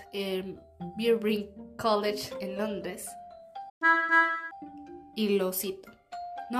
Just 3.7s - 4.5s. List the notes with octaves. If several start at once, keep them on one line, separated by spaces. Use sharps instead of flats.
E4
E4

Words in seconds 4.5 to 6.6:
y lo cito. No